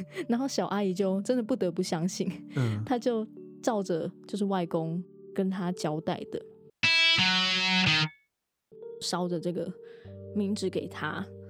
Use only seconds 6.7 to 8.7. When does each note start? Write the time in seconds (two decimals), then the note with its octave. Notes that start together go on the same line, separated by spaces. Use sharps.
6.85 E4
7.19 F#3
7.87 D#3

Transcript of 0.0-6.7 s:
然后小阿姨就真的不得不相信，嗯，她就照着就是外公跟她交代的，